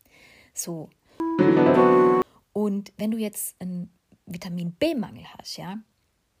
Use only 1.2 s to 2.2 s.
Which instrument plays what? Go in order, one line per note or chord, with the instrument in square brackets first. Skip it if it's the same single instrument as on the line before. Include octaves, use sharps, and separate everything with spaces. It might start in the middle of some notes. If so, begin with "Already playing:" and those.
Already playing: [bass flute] E4
[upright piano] D3 F#3
E3
B3 D4
C4 E4
[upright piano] B3 D4 [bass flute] F#4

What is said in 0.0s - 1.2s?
So,